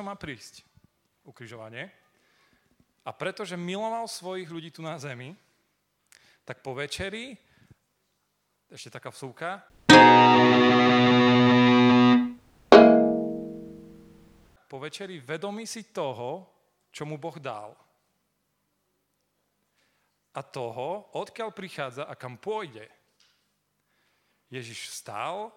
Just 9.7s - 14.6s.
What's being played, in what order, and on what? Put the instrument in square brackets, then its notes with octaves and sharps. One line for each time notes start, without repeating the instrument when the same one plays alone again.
[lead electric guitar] B3 F#4 [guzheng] D#4 G#4
[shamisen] E3 G#3 A#3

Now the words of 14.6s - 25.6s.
po večeri vedomí si toho, čo mu Boh dal a toho, odkiaľ prichádza a kam pôjde. Ježiš stál,